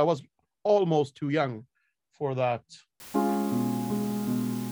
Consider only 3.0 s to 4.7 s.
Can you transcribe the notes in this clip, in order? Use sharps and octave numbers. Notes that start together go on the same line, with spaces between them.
G#3 C#4 F4
B2
G#3
B2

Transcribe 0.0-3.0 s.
was almost too young for that.